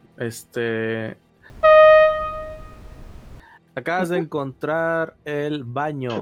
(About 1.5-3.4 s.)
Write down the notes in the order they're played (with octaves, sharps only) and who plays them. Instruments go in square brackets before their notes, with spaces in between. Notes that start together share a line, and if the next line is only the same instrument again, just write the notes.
[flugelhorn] D#5